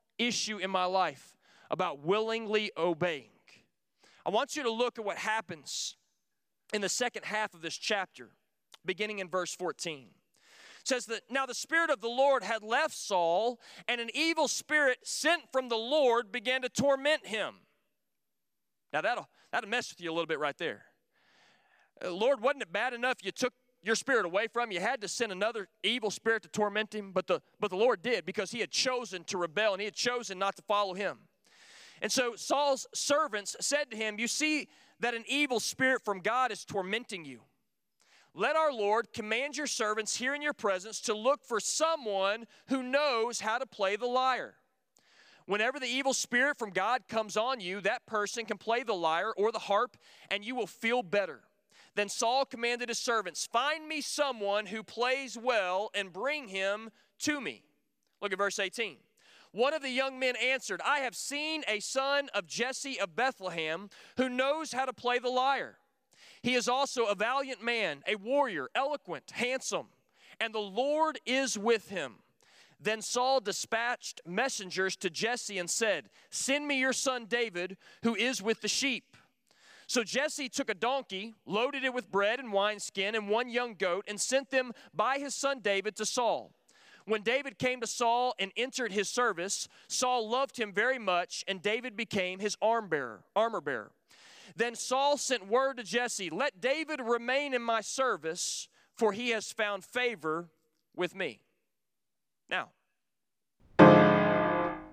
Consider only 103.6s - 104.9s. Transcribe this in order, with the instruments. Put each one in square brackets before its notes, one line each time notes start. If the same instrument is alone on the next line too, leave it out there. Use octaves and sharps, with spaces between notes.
[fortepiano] G#1 D3 F3 G#3 C5